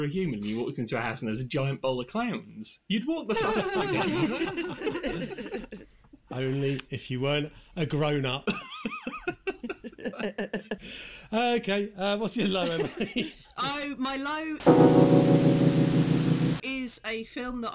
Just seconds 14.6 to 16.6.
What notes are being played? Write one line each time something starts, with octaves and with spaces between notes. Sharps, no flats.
C3 D#3 E3 F#3 B3 C#4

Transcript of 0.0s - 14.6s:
a human and you walked into a house and there was a giant bowl of clowns. You'd walk the fuck out. Only if you weren't a grown up. okay, uh, what's your low, Emily? Oh, my low